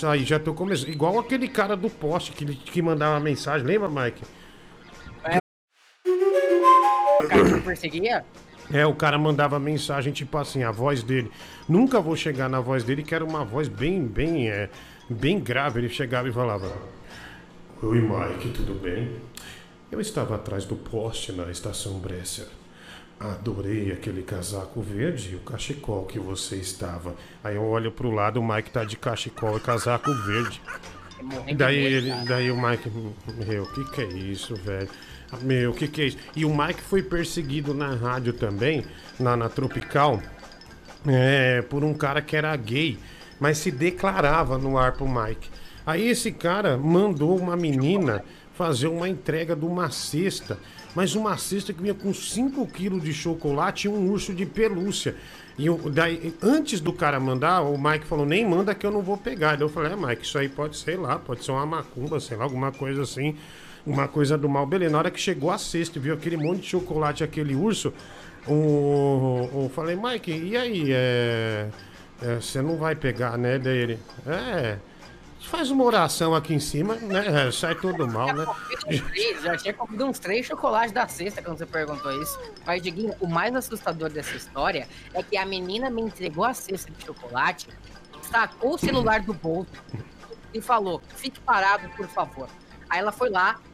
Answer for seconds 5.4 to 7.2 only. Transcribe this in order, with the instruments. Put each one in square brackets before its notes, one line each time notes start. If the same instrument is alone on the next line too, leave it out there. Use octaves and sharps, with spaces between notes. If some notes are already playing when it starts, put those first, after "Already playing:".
[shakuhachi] F#4
G4
C#5
F4
C6
G#5
D5